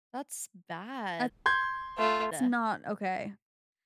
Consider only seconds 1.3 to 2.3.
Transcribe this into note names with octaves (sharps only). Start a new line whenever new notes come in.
C6 G6 G#6
A3 F4